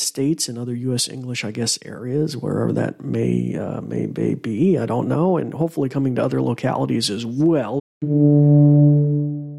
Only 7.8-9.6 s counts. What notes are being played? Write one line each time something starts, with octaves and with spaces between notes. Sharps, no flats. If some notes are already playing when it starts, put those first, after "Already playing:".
D3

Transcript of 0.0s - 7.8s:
States and other U.S. English, I guess, areas, wherever that may, uh, may, may be. I don't know. And hopefully coming to other localities as well.